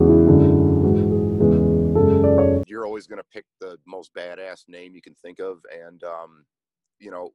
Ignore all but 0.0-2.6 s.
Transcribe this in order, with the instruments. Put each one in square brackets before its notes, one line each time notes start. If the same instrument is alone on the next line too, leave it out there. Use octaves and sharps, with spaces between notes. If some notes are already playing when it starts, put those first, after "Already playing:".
Already playing: [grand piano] E2 C#3 G#3 F#4 G#4
E4
F#2 D3 G#3
G#2 E3 G#3 F#4
G#4
E2 C#3 E3 G#3
F#2 C#3 G#3 A4
D5
C#5